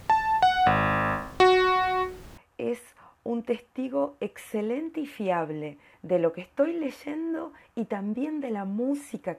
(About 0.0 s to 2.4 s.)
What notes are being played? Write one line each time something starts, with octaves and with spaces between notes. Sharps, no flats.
A5
F#5
G#1
F#4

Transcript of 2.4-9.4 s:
es un testigo excelente y fiable de lo que estoy leyendo y también de la música